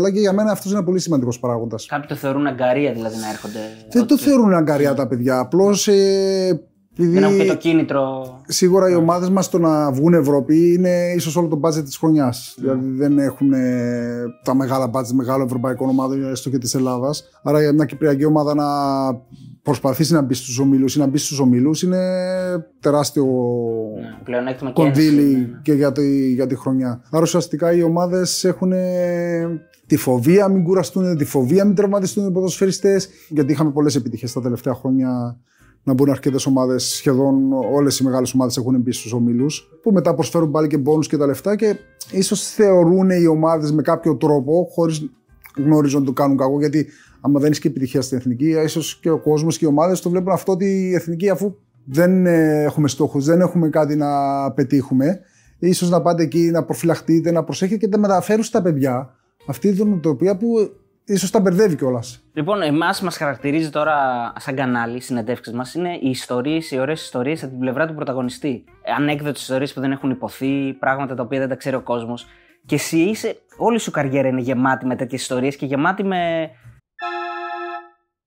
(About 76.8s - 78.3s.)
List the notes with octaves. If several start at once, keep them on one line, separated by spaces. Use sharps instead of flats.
F4 G#5 E6 A6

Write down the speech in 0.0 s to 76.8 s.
Αλλά και για μένα αυτός είναι ένα πολύ σημαντικός παράγοντας. Κάποιοι το θεωρούν αγκαρία δηλαδή να έρχονται. Δεν το ότι θεωρούν αγκαριά τα παιδιά. Απλώς. Ε, Δεν έχουν και το επειδή κίνητρο. σίγουρα οι ομάδες μας το να βγουν Ευρώπη είναι ίσως όλο το budget της χρονιάς. Δηλαδή δεν έχουν ε, τα μεγάλα budget μεγάλων ευρωπαϊκών ομάδων, έστω και της Ελλάδας. Άρα για μια κυπριακή ομάδα να προσπαθήσει να μπεις στους ομίλους ή να μπεις στους ομίλους είναι τεράστιο Ναι, πλεονέκτημα και κονδύλι ένωση, ναι, ναι. και για τη, για τη χρονιά. Άρα ουσιαστικά οι ομάδες έχουν τη φοβία μην κουραστούν, τη φοβία μην τραυματιστούν οι ποδοσφαιριστές. Γιατί είχαμε πολλές επιτυχίες τα τελευταία χρόνια να μπουν αρκετές ομάδες, σχεδόν όλες οι μεγάλες ομάδες έχουν μπει στους ομίλους, που μετά προσφέρουν πάλι και μπόνου και τα λεφτά και ίσως θεωρούν οι ομάδες με κάποιο τρόπο, χωρίς γνωρίζουν ότι το κάνουν κακό, γιατί άμα δεν έχεις και επιτυχία στην εθνική, ίσως και ο κόσμος και οι ομάδες το βλέπουν αυτό ότι η εθνική, αφού δεν ε, έχουμε στόχους, δεν έχουμε κάτι να πετύχουμε, ίσως να πάτε εκεί να προφυλαχτείτε, να προσέχετε και να μεταφέρουν στα παιδιά αυτή την νοοτροπία που ίσως τα μπερδεύει κιόλας. Λοιπόν, εμάς μας χαρακτηρίζει τώρα σαν κανάλι, οι συνεντεύξεις μας, είναι οι ιστορίες, οι ωραίες ιστορίες από την πλευρά του πρωταγωνιστή. Ανέκδοτες ιστορίες που δεν έχουν υποθεί, πράγματα τα οποία δεν τα ξέρει ο κόσμος. Και εσύ είσαι, όλη σου καριέρα είναι γεμάτη με τέτοιες ιστορίες και γεμάτη με.